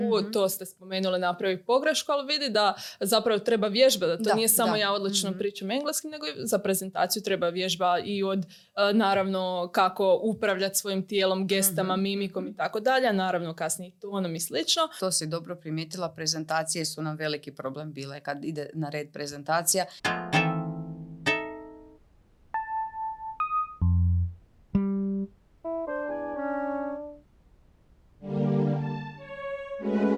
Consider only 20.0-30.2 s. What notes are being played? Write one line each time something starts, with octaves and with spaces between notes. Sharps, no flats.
F3 G#3 A3 B3 F4
D#3 E3 C4 F4 A4 E5
D#4 A4 E5
A5
D#6
F2
G3
E4
D4 C5
E2 D5 G#5
C#4
D3 G3 A#3
A5
C#5
G#3 A3 C#4 F#4 B4